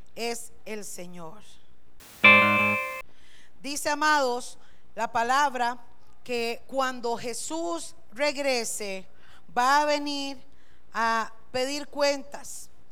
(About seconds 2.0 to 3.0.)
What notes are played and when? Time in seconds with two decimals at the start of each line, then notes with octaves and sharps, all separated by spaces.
2.24 G#2 C5 D5
2.42 G#2
2.59 G#2